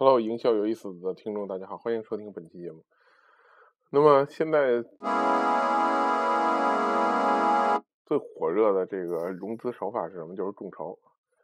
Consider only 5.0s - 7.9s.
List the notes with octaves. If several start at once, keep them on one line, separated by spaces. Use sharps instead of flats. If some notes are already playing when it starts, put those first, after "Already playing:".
G#3 A#3 B3 C#4 E4 G#4